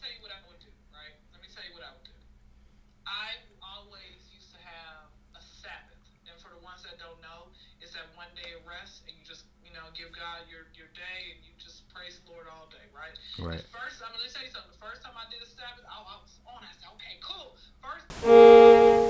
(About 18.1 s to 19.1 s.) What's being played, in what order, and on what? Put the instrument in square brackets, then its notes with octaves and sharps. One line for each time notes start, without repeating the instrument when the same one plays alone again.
[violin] A#3 G#4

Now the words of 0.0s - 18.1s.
tell you what I would do. Right? Let me tell you what I would do. I always used to have a Sabbath, and for the ones that don't know, it's that one day of rest, and you just you know give God your your day, and you just praise the Lord all day, right? Right. The first, I'm gonna tell you something. The first time I did a Sabbath, I, I was on. I said, okay, cool. First